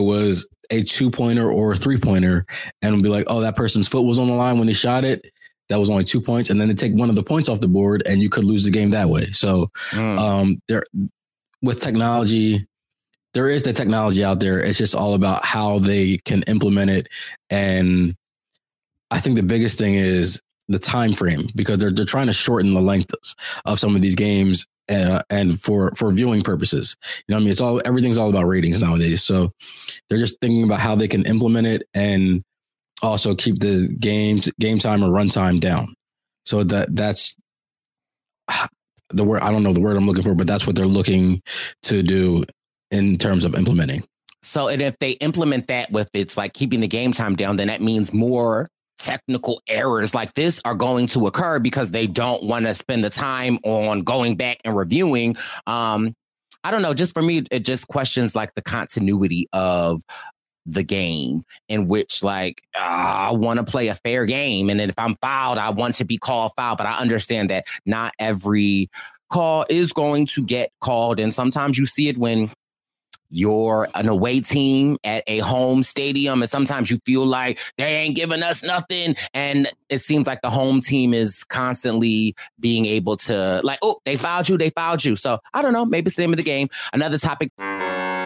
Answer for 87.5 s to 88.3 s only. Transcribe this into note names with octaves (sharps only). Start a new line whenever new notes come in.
G2
F#2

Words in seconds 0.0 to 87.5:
was a two pointer or a three pointer and be like, oh, that person's foot was on the line when they shot it. That was only two points. And then they take one of the points off the board and you could lose the game that way. So um, there, with technology, there is the technology out there. It's just all about how they can implement it. And I think the biggest thing is the time frame because they're they're trying to shorten the length of some of these games uh, and for for viewing purposes. You know, I mean, it's all everything's all about ratings nowadays. So they're just thinking about how they can implement it and also keep the games game time or runtime down. So that that's the word I don't know the word I'm looking for, but that's what they're looking to do in terms of implementing. So, and if they implement that with it's like keeping the game time down, then that means more technical errors like this are going to occur because they don't want to spend the time on going back and reviewing. Um, I don't know. Just for me, it just questions like the continuity of the game in which like uh, I want to play a fair game and then if I'm fouled I want to be called foul. But I understand that not every call is going to get called and sometimes you see it when you're an away team at a home stadium and sometimes you feel like they ain't giving us nothing and it seems like the home team is constantly being able to like oh they fouled you they fouled you. So I don't know maybe it's the name of the game. Another topic